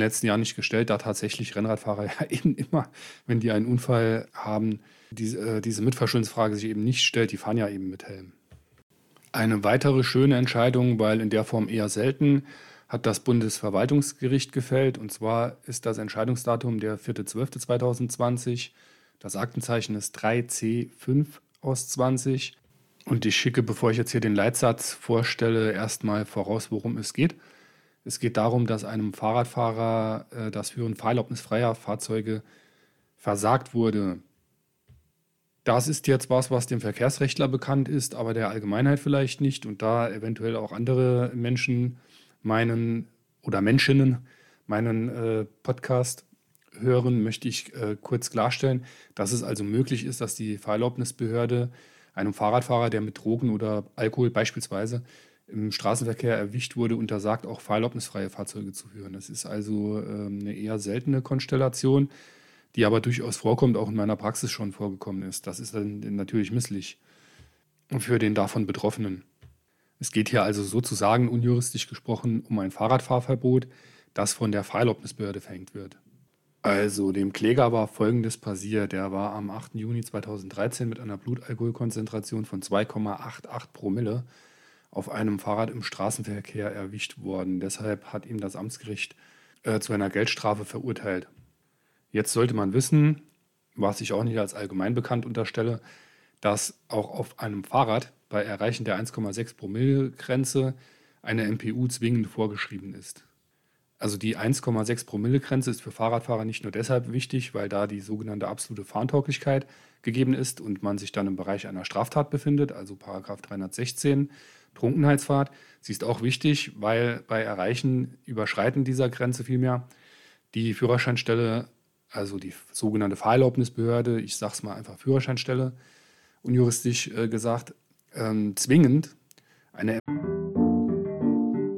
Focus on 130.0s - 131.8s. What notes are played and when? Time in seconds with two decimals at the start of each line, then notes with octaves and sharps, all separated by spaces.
130.08 D3
130.16 D#3
130.23 E2 E3 G3
130.55 F2 F3 A#3 D4 F4 A4
130.88 E2 E3 G3
131.05 D#2 D#3
131.21 D2 D3 A#3 D4 F4 A4
131.54 D3 G3